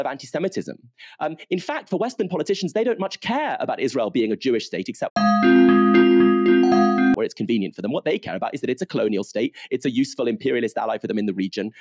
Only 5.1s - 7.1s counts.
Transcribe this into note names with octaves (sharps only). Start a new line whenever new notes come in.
G#3 F5
C4 F4
G#3
C4 F4
G#3
C4 F4
F#5
G#3 F5
C4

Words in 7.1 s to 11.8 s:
where it's convenient for them. What they care about is that it's a colonial state, it's a useful imperialist ally for them in the region